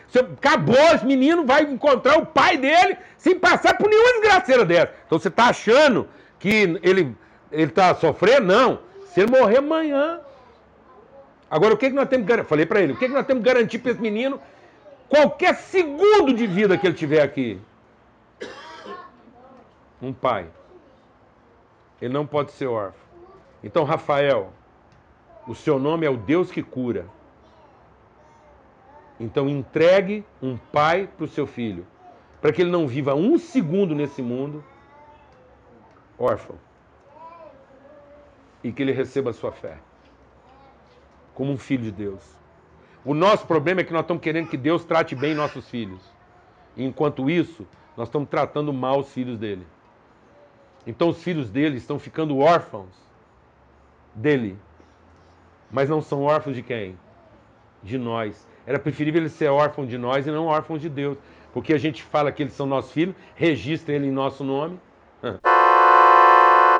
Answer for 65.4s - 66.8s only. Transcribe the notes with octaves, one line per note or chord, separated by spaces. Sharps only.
F4 F#4 A4 B4 C5 D5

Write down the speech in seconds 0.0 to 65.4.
Acabou, esse menino vai encontrar o pai dele sem passar por nenhuma desgraceira dessa. Então você está achando que ele está sofrendo? Não. Se ele morrer amanhã, Agora, o que, que nós temos que Falei para ele, o que, que nós temos que garantir para esse menino qualquer segundo de vida que ele tiver aqui? Um pai. Ele não pode ser órfão. Então, Rafael, o seu nome é o Deus que cura. Então, entregue um pai para o seu filho, para que ele não viva um segundo nesse mundo órfão e que ele receba a sua fé como um filho de Deus. O nosso problema é que nós estamos querendo que Deus trate bem nossos filhos. Enquanto isso, nós estamos tratando mal os filhos dele. Então os filhos dele estão ficando órfãos dele. Mas não são órfãos de quem? De nós. Era preferível eles ser órfãos de nós e não órfãos de Deus. Porque a gente fala que eles são nossos filhos, registra ele em nosso nome,